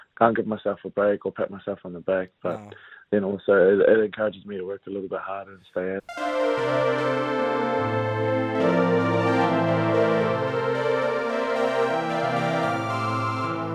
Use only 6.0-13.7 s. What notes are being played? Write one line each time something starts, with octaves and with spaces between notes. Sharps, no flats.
F5
D4 C5 E5
A#4
C5
C3 A#4 D5
D4 A4 C5
A#3
A2
C4
E5
F3 A#4 D5
A2 A#4 D5
A#5
A5
G5
F5
E3 C5 E5
A#4 D5
A3
A#4 D5
A#4
C3 A4 C5
A#4
C3
A#4 D5
A#3 A#4 D5
D5
C5 E5
A#3
G5 A#5
E3 E5 G5
D5 F5
C3
A#5 D6
A2 D6 F6
C6 E6
A2
E3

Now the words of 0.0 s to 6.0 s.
can't give myself a break or pat myself on the back. But Wow. then also it, it encourages me to work a little bit harder and stay at